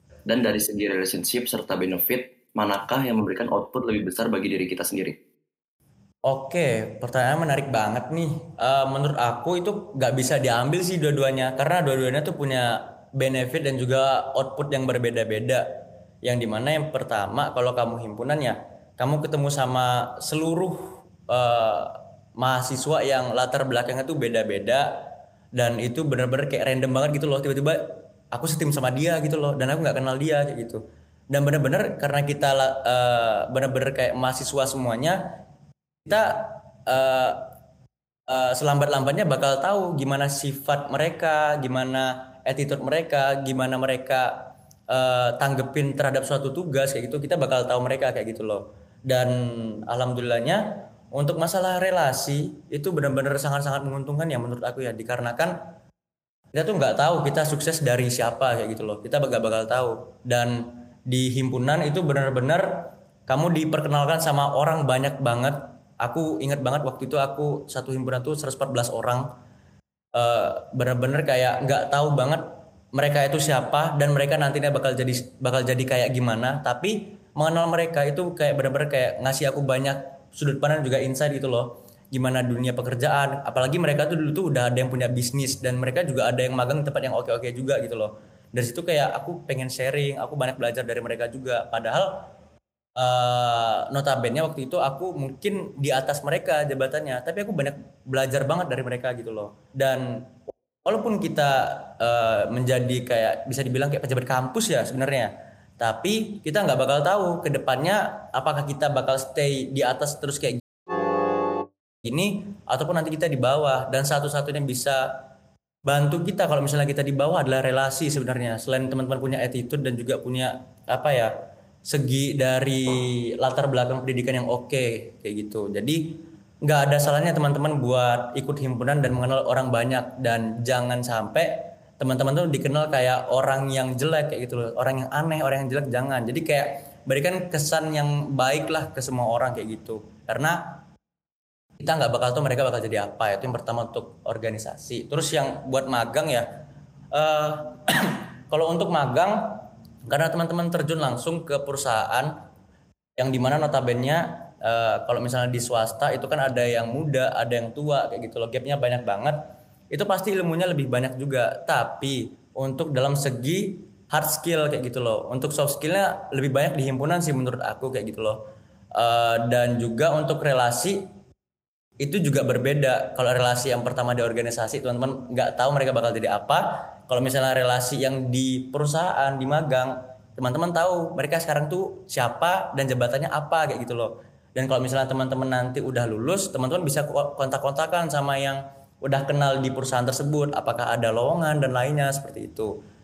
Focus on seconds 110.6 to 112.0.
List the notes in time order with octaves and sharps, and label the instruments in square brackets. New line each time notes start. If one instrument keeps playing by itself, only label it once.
[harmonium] G2 F3 F#4 G#4 A5